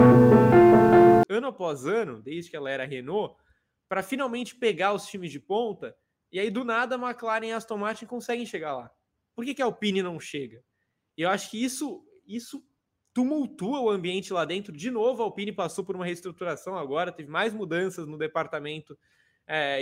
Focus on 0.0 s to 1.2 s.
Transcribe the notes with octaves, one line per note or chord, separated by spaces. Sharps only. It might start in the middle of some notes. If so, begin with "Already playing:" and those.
Already playing: B2 A3
B2
A3
F4
A3
F4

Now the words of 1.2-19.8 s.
ano após ano, desde que ela era Renault, para finalmente pegar os times de ponta. E aí, do nada, a McLaren e a Aston Martin conseguem chegar lá. Por que, que a Alpine não chega? Eu acho que isso, isso tumultua o ambiente lá dentro. De novo, a Alpine passou por uma reestruturação agora, teve mais mudanças no departamento é,